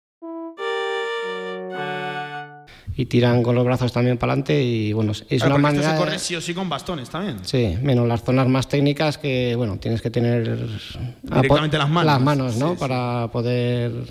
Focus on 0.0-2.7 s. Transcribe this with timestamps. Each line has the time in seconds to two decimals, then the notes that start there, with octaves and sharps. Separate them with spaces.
0.22 E4
0.59 G4 A#4 D5
1.24 F#3
1.72 D3 F#5